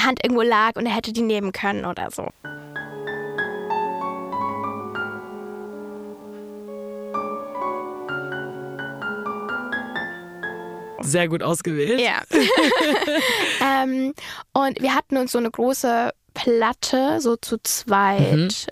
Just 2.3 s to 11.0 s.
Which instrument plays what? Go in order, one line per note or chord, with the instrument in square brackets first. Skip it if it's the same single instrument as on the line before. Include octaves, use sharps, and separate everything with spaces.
[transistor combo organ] D3 [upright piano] F#6
[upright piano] G#6
[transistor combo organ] G#4
[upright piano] A6
[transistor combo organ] F#3 [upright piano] G#6
[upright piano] A5
[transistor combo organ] C#4
[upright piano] C#6
[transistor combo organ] G#2 [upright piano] B5
[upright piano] C#6
B5
D6
[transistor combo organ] F#4
[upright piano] F6
[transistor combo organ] G#3
D4
G#3
C#5
[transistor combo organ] D4 [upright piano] D6
[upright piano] B5
[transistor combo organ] F#4 [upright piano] C#6
[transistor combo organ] C#3 [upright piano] F6
[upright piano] F#6
[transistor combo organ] C#3
[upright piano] F#6
[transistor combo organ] G#3 [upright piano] F6
[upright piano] D6
[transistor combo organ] B3 [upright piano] F6
[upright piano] G#6
[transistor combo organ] F3 [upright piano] A6
[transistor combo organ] A4 [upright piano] G#6